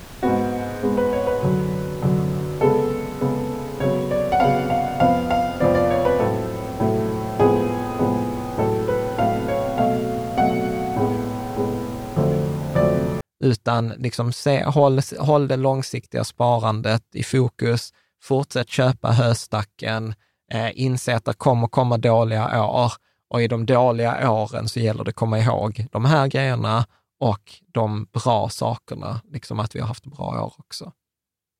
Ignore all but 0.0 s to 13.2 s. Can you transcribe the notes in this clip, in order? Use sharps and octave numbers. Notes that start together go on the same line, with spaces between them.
G#2 G#3 B3 F#4
G#2 G#3 B3
B4
C#5
B4
F#2 D3 F#3
F#2 D3 F#3
C#3 G#3 B3 A4
C#3 G#3 B3
C#3 F#3 B3 C#5
D5
F#5
C#3 F#3 B3 F5
F5
F2 F3 B3 F5
F5
F2 F3 B3 D5
D5
C#5
B4
A2 F#3 A3 A4
A2 F#3 A3
A2 F3 G#3 B3 G#4
A2 F3 G#3 B3
A2 F#3 A3 A4
B4
A2 F#3 A3 F5
C#5
B2 F#3 A3 F5
B2 F#3 A3 F#5
A2 G#3 B3
A2 G#3 B3
F2 D3 F#3 A3
F2 D3 F#3 A3 D5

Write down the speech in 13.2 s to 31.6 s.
utan liksom se, håll, håll det långsiktiga sparandet i fokus, fortsätt köpa höstacken, eh, inse att det kommer komma dåliga år och i de dåliga åren så gäller det att komma ihåg de här grejerna och de bra sakerna, liksom att vi har haft bra år också.